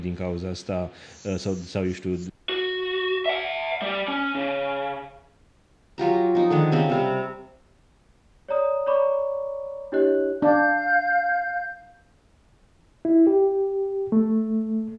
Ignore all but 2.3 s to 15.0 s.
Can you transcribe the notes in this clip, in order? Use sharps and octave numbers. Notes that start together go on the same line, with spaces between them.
F#4
E5 F#5
G3 G4
C#4
C#3
F#3 F4 G4 A#5
F3 D#4
D3 D#3 G#3
C#3 C4 G4
C3 G3 C4
C#5 D5 A#5 D#6
C#5 D5 A#5 B5 C#6 D6
D4 E4 G4 C#5 D#5 F#6
D4 F5 G6
E4
G4
A3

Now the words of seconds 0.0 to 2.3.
din cauza asta uh, sau, sau eu știu,